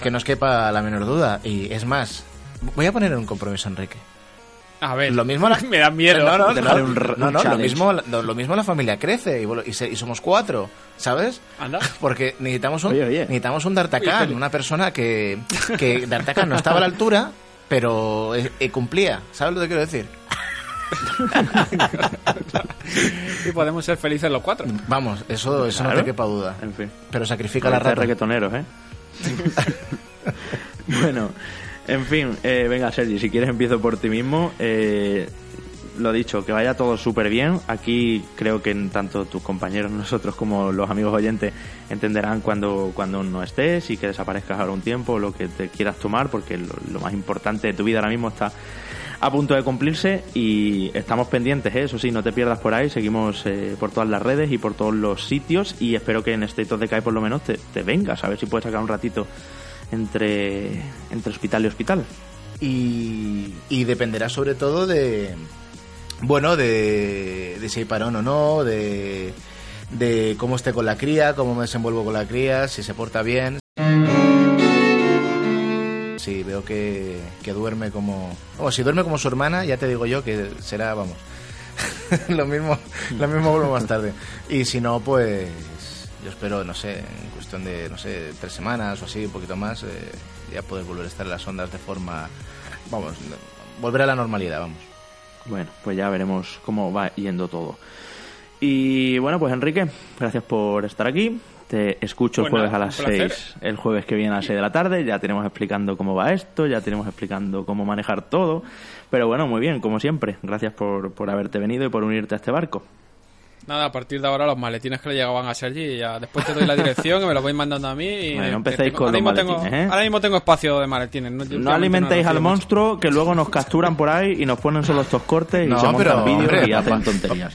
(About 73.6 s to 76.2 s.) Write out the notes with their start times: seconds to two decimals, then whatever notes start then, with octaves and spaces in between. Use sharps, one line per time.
73.77 D#3
74.06 D3 G3 C#4
74.58 B3 F#4 A4
74.98 D3 F4
75.42 A3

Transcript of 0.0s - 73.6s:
que no os quepa la menor duda. Y es más, voy a poner un compromiso, Enrique. A ver, Lo mismo la- me da miedo. No, no, no, daré un r- no, un no, lo mismo, lo, lo mismo la familia crece y, y, se- y somos cuatro, ¿sabes? Anda. Porque necesitamos un, Oye, oye. necesitamos un una persona que, que no estaba a la altura, pero eh, eh, cumplía. ¿Sabes lo que quiero decir? Y podemos ser felices los cuatro. Vamos, eso, eso no Claro. te quepa duda. En fin. Pero sacrifica la Parece rata. reggaetoneros, ¿eh? bueno, en fin, eh, venga, Sergi, si quieres empiezo por ti mismo. Eh, lo dicho, que vaya todo súper bien. Aquí creo que tanto tus compañeros, nosotros como los amigos oyentes entenderán cuando, cuando no estés y que desaparezcas ahora un tiempo, lo que te quieras tomar, porque lo, más importante de tu vida ahora mismo está a punto de cumplirse y estamos pendientes, ¿eh? eso sí, no te pierdas por ahí, seguimos eh, por todas las redes y por todos los sitios y espero que en State of Decay por lo menos te, te vengas, a ver si puedes sacar un ratito entre, entre hospital y hospital. y dependerá sobre todo de bueno de, si hay parón o no de, cómo esté con la cría cómo me desenvuelvo con la cría si se porta bien